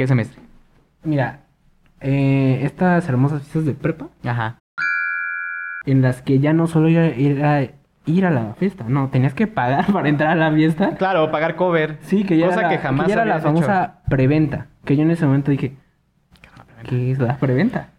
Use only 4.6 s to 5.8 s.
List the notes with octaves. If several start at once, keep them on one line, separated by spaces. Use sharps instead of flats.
F6 F#6 G#6 D7